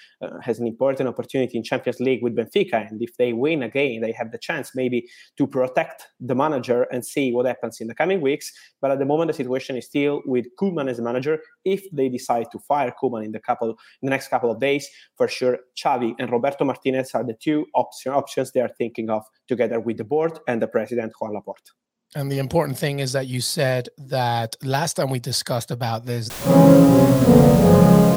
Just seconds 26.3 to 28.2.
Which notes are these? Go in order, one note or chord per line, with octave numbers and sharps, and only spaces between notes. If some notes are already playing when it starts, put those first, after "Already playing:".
C#3 E3 F3 G#3 C4 C#4
B1 C3 C4 C#4
F#1 C2 D3 F3 A#3 B3
F#2 C#3 E3 F3 G#3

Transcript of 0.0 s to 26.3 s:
uh, has an important opportunity in Champions League with Benfica. And if they win again, they have the chance maybe to protect the manager and see what happens in the coming weeks. But at the moment, the situation is still with Koeman as manager. If they decide to fire Koeman in the couple in the next couple of days, for sure, Xavi and Roberto Martinez are the two option, options they are thinking of together with the board and the president Juan Laporta. And the important thing is that you said that last time we discussed about this,